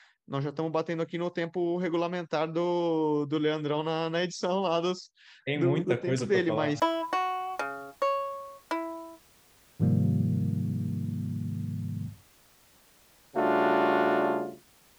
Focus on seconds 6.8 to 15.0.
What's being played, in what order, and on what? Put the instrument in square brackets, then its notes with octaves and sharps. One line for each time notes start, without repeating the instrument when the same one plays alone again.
[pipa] E4
F#4
C#3
C#5
E4
[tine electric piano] G#2 C3 D#3 F3 G3 A#3
[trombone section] C#3 G3 A3 D4 F4 F#4